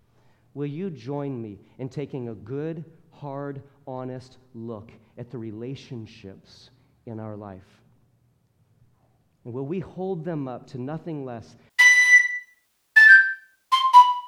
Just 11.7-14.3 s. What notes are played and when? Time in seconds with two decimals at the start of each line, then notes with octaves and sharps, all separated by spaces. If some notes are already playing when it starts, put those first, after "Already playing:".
11.79 B6
12.96 A6
13.08 G6
13.72 C6
13.94 B5